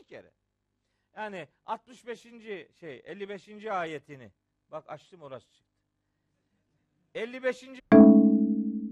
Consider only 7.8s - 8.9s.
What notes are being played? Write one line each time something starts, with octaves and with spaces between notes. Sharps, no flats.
G#3 A3 C#4 D#4 A4 E5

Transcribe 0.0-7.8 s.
kere. Yani 65. şey 55. ayetini bak açtım orası çıktı. 55.